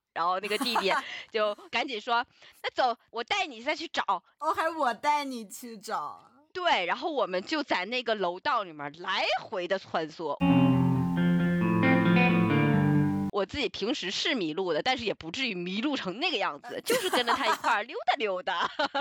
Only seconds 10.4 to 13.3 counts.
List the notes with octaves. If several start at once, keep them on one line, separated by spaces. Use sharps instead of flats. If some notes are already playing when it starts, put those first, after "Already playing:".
Already playing: F2 C#4
C3
F2
F2
F3
F3
A2
F3 C4
F3
B3
A2
D3 A#3
G2
G2